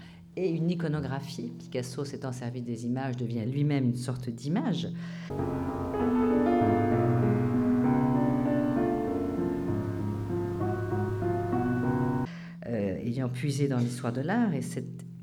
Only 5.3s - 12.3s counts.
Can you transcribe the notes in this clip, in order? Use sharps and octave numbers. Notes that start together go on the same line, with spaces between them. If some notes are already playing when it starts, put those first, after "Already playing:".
Already playing: F#1 F#3 G#4
F2
F2
G#4
B3 A4
A4
G#4
D4
F4
G#2
F4
B1 F4
G#3
B2
C#2
D4
D4
A3 F4
F#2
F3
G#2
G#2
F3
G#2 F#4
G#2 F#4
F3 F4
B2 F#4
C#2